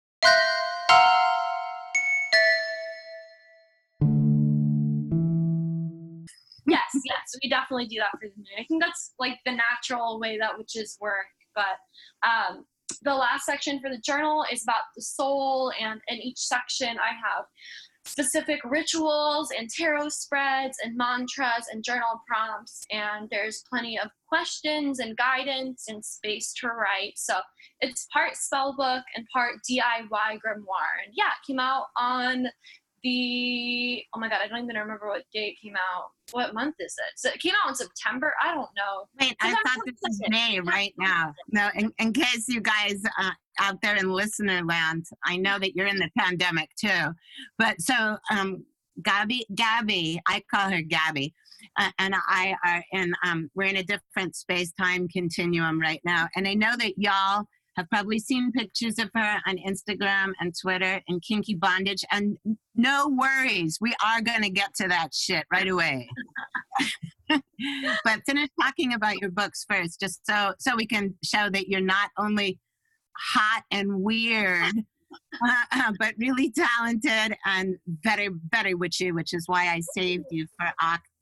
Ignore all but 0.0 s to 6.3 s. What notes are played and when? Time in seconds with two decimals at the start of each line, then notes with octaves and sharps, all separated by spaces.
0.23 E5 F5 C6 F#6 G6 A#6
0.89 F5 F#5 A#5 C6 E6 F6
1.95 C#7
2.33 E5 A6
4.01 D3 A3
5.12 E3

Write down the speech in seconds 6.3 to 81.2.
yes, yes, we definitely do that for the moon. I think that's like the natural way that witches work. But um, the last section for the journal is about the soul, and in each section, I have specific rituals and tarot spreads and mantras and journal prompts. And there's plenty of questions and guidance and space to write. So it's part spell book and part DIY grimoire. And yeah, it came out on the oh my god, I don't even remember what day it came out. What month is it? So it came out in September. I don't know. Wait, I thought this was. May right now. No, in, in case you guys uh, out there in listener land, I know that you're in the pandemic too. But so, um, Gabby, Gabby, I call her Gabby, uh, and I are in, um, we're in a different space time continuum right now. And I know that y'all have probably seen pictures of her on Instagram and Twitter and Kinky Bondage. And no worries, we are going to get to that shit right away. but finish talking about your books first, just so so we can show that you're not only hot and weird, uh, but really talented and very very witchy, which is why I saved you for Oc-